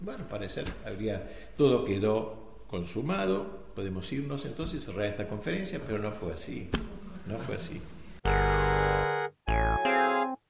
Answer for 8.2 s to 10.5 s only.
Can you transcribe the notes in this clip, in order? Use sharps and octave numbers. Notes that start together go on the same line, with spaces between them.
G1 G2 D3 G#4 A#4 F#5
A1 A2 F#3 G#5
C4 G#4 F5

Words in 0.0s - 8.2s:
Bueno, parece habría, todo quedó consumado, podemos irnos entonces y cerrar esta conferencia, pero no fue así, no fue así.